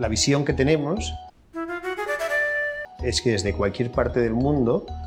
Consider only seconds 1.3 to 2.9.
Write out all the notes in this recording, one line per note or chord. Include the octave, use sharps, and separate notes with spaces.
E4
F4
F#4
G#4
D5
E5
D5